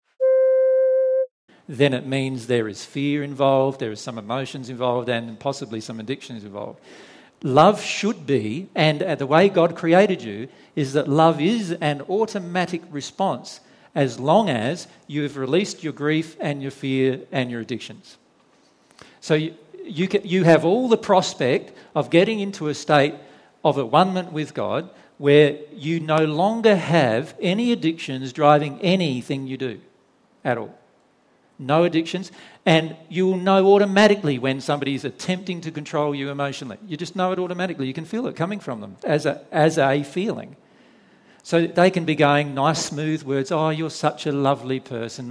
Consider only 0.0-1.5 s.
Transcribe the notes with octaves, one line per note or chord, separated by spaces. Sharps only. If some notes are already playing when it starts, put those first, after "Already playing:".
C5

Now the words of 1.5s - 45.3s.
then it means there is fear involved, there is some emotions involved, and possibly some addictions involved. Love should be, and uh, the way God created you, is that love is an automatic response as long as you have released your grief and your fear and your addictions. So you, can, you have all the prospect of getting into a state of at one with God where you no longer have any addictions driving anything you do at all. No addictions. And you will know automatically when somebody is attempting to control you emotionally. You just know it automatically. You can feel it coming from them as a, as a feeling. So they can be going nice, smooth words. Oh, you're such a lovely person.